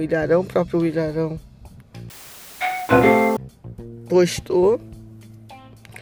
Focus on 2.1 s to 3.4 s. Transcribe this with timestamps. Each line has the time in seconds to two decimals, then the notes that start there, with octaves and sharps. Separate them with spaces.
2.61 F#5
2.89 C2 C3 B4 C6
3.02 A3 C4 G4 F5